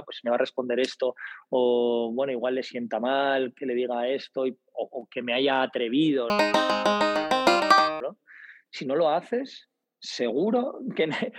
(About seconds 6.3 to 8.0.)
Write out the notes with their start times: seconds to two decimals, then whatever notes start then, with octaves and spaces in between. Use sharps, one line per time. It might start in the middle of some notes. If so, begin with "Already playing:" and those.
Already playing: G#3
6.39 D#4
6.54 C4 D#4
6.70 G#3
6.86 G#3
7.01 D#4
7.16 D#3
7.31 C4
7.47 G3 F4
7.62 D#4
7.70 G4
7.78 D#3